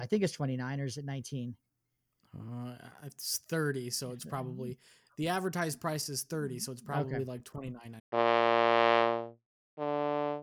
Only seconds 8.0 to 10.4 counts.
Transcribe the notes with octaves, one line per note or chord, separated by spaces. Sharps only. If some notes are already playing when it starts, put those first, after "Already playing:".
A#2
D3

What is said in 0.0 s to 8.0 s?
I think it's twenty nine or is it nineteen? Uh, it's 30, so it's probably the advertised price is 30, so it's probably Okay. like 29.99.